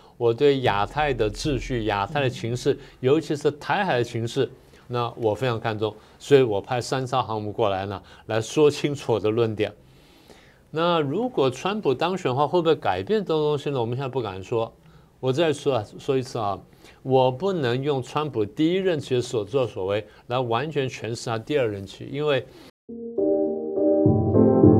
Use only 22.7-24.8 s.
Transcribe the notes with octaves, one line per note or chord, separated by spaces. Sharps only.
A#3
D#4 G4 D5
A#3
D#4 G4 D5
A2
F3 A3 C4 G4
A2